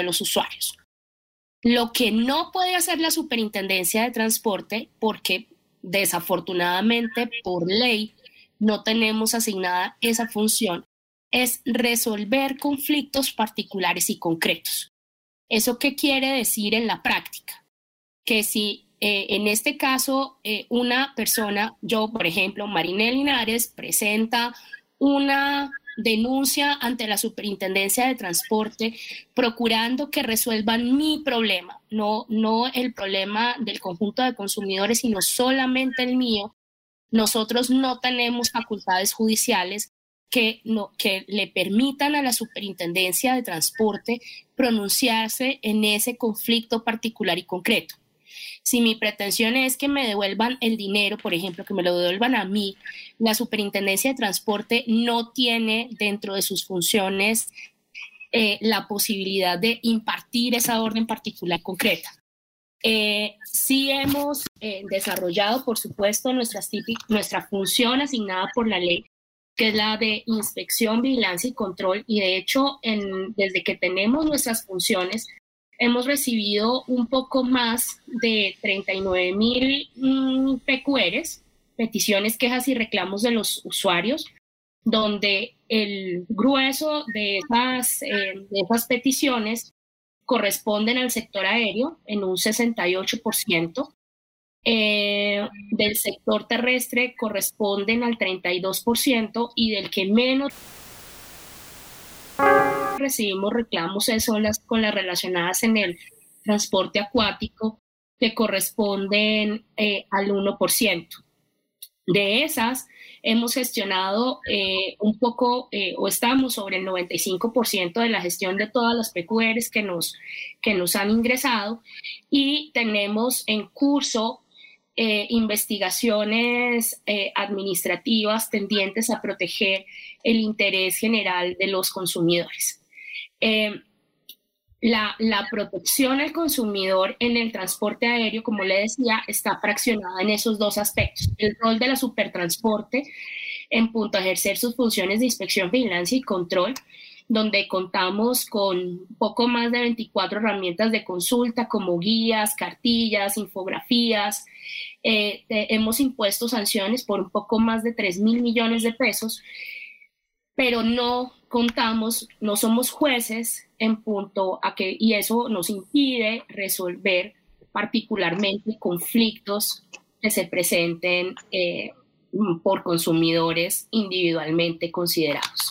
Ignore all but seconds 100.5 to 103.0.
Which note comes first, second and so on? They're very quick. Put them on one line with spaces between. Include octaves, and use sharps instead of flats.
C#4 G#4 G4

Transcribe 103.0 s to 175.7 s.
recibimos reclamos son las con las relacionadas en el transporte acuático corresponden eh, al 1%. De esas, hemos gestionado eh, un poco o estamos sobre el 95% de la gestión de todas las PQRs que nos, que nos han ingresado y tenemos en curso eh, investigaciones eh, administrativas tendientes a proteger el interés general de los consumidores. Eh, la, la, protección al consumidor en el transporte aéreo, como le decía, está fraccionada en esos dos aspectos. El rol de la supertransporte en punto a ejercer sus funciones de inspección, vigilancia y control donde contamos con poco más de 24 herramientas de consulta como guías, cartillas, infografías. Eh, hemos impuesto sanciones por un poco más de 3 mil millones de pesos, pero no contamos, no somos jueces en punto a que, y eso nos impide resolver particularmente conflictos que se presenten eh, por consumidores individualmente considerados.